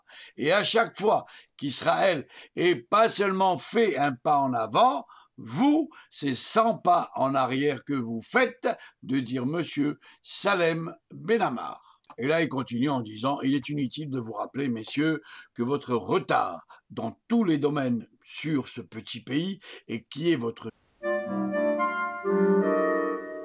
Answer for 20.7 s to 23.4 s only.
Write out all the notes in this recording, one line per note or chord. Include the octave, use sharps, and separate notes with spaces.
G#3 B3 F4 D5
G#2 C3 G3 A#3
A3 D4 E4 F#4 D5
F5 C6
F#3 G3 D4 F4 G4
D4 E4 F#4 A4 A#4 D#5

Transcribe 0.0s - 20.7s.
Et à chaque fois qu'Israël est pas seulement fait un pas en avant, vous, c'est 100 pas en arrière que vous faites de dire monsieur Salem Benamar. Et là, il continue en disant, il est inutile de vous rappeler, messieurs, que votre retard dans tous les domaines sur ce petit pays et qui est votre